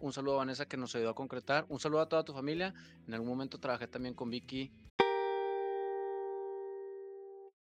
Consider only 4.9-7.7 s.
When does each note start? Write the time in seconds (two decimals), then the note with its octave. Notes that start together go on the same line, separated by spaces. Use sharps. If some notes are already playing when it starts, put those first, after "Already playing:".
5.00 G4 A#4